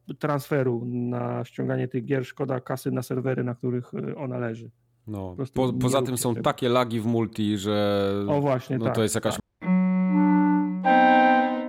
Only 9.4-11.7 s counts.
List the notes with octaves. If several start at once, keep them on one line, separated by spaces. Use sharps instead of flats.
F#3
D4
B3 C4 D#4 G5